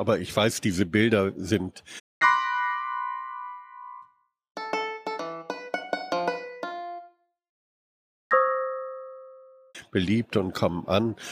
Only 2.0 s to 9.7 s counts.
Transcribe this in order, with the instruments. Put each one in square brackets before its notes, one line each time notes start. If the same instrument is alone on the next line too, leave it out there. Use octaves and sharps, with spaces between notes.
[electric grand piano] B5 C6 D6 F#6 A#6 C7
[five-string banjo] A4
A4
A4
E3
B4
F#5
F#5
F3
B4
F4
[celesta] C5 C#6 D#6 E6 G#6 A#6